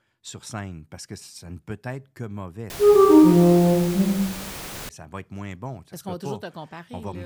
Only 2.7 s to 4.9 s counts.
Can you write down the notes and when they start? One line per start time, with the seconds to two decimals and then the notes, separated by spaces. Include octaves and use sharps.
2.80 G#4
2.94 G4
3.09 D#4
3.23 F3
3.95 G3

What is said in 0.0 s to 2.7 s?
sur scène. Parce que ça ne peut être que mauvais.